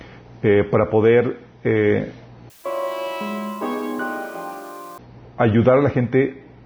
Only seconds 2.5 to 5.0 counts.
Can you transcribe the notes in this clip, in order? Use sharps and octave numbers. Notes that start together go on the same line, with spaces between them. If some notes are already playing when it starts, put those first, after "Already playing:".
F#3 C#4 E4 F4 C#5 D5
G#3 C6
B3 D#4 F4 G4 G#4 C#5 C6
A2 G3 D#4 F4 G4 D#5 F#6
F3 D4 G4